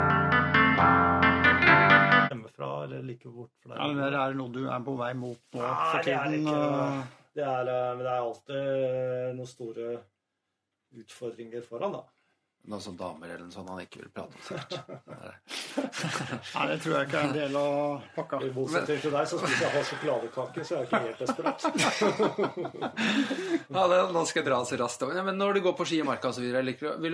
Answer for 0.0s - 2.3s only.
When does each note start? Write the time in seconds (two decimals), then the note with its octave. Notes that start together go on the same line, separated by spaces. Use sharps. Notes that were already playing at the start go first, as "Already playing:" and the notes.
Already playing: F2 D3 G3
0.10 A3
0.32 B3
0.54 A3 C4
0.78 F2 C3 E3 G3
1.23 A3 C4
1.44 B3 D4
1.62 F4
1.67 G2 D3 G3 C4 E4
1.90 B3 D4
2.12 B3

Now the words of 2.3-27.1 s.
hjemmefra, eller like bort fra ja, men Er det noe du er på vei mot nå Nei, for det er tiden? ikke. eh, Det er, eh, men det er alltid noen store utfordringer foran, da. Noen sånne damer eller noe sånt han ikke vil prate om. sikkert. Nei, det tror jeg ikke er en del av pakka. I motsetning til deg så spiser jeg halv sjokoladekake, så jeg er ikke helt desperat. Ja, det, nå skal jeg dra så raskt over. Men når du går på ski i marka videre, vil